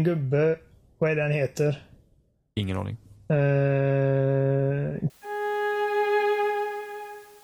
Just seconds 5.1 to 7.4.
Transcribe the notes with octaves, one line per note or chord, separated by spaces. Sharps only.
G#4 G#5